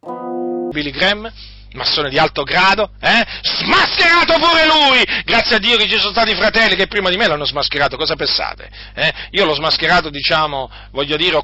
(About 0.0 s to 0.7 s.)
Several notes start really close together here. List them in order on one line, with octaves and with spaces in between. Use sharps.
D#3 F3 B3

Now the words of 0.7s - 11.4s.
Billy Graham massone di alto grado, eh? Smascherato pure lui! Grazie a Dio che ci sono stati fratelli che prima di me l'hanno smascherato, cosa pensate? Eh? Io l'ho smascherato, diciamo, voglio dire, ho